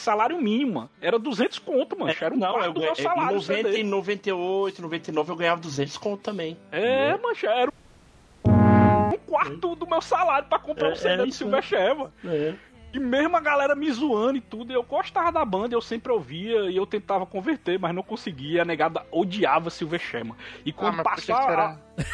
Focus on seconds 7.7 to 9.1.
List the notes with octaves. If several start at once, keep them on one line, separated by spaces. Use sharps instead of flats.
G2 A#2 G#3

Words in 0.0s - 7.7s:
salário mínimo, mano. Era 200 conto, mano. Era um não, quarto eu, do meu em salário. 90, em 98, 99 eu ganhava 200 conto também. É, mancha, era